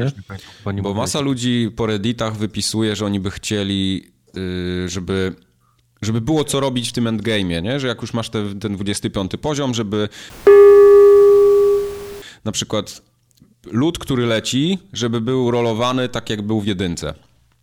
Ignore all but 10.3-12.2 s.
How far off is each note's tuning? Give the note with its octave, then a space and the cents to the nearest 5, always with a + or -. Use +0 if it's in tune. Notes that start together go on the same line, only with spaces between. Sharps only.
G#4 -45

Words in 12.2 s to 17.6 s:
na przykład lód, który leci, żeby był rolowany tak, jak był w jedynce